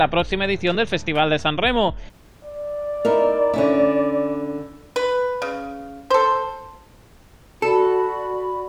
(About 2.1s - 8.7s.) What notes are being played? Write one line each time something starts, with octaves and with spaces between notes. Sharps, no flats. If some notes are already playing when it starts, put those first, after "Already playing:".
D5
D#4 E4 A#4
D3 C#4 E4
B4
C#3
A4 C5
F#4 A4 D5 B5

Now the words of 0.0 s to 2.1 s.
la próxima edición del Festival de Sanremo.